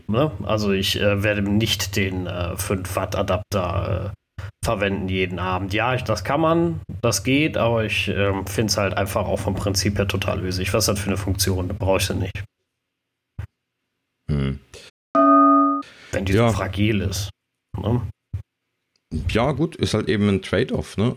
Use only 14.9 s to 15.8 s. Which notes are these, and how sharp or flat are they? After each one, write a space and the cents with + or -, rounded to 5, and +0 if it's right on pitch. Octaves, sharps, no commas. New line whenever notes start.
C#4 +25 E5 +5 D#6 -15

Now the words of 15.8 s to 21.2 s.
Wenn die ja. so fragil ist. Ne? Ja, gut, ist halt eben ein Trade-off, ne?